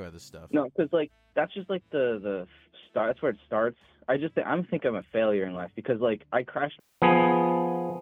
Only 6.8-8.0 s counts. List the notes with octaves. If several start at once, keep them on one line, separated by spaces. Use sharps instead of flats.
F3 B3 G#4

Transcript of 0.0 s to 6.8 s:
about this stuff? No, because like that's just like the the start. That's where it starts. I just I'm think I'm a failure in life because like I crashed